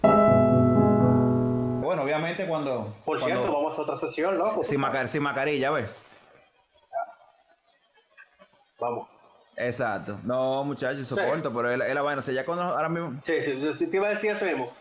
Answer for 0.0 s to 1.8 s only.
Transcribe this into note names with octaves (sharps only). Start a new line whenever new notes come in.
G#3 E5
B2
B2
G#3
B2